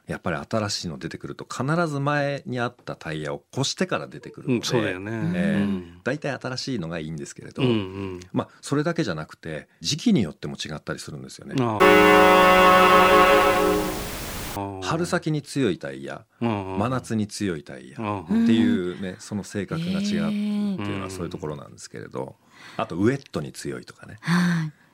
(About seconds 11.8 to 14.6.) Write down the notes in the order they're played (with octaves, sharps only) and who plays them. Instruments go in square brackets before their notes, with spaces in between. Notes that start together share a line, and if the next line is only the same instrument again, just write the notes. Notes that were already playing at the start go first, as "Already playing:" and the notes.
[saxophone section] G#2 F#3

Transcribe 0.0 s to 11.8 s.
やっぱり新しいの出てくると必ず前にあったタイヤを越してから出てくるので、うんそうだよね。えーうん。大体新しいのがいいんですけれど、うん。うんまあそれだけじゃなくて時期によっても違ったりするんですよね。